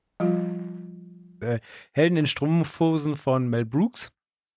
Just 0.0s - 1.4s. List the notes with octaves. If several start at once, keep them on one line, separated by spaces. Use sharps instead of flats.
F3 G3 F4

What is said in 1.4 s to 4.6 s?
Äh, Helden in Strumpfhosen von Mel Brooks.